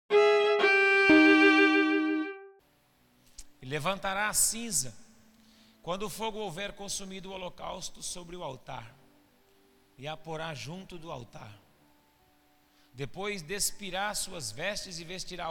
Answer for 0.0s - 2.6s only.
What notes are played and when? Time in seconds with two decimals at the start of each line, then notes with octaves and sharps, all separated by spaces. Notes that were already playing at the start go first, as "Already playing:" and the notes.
0.11 G#4 E5
0.59 G4
1.10 D#4